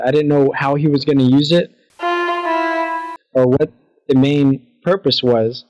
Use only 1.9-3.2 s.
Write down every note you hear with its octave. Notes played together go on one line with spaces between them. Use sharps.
F4
E4